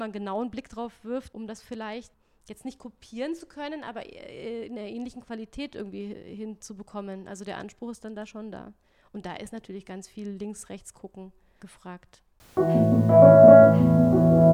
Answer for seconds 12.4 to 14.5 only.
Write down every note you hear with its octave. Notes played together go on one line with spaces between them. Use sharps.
E3 F#4
A2
A2
E3 E4
E3 C#4
E4
A2 C#4
E3 E4
E2
E2
E3 F#4
E3
E4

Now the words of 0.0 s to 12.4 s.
einen genauen Blick drauf wirft, um das vielleicht jetzt nicht kopieren zu können, aber in einer ähnlichen Qualität irgendwie hinzubekommen. Also der Anspruch ist dann da schon da. Und da ist natürlich ganz viel links, rechts gucken gefragt